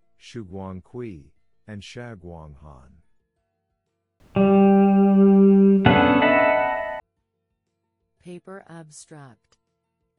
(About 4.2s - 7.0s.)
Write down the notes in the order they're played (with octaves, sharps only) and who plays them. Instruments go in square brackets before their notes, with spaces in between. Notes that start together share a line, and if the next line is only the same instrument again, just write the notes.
[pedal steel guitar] G3
B3 C#4 D4 A4 F#5
D#5 E5 F#5 A5 B5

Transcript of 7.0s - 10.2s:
Paper Abstract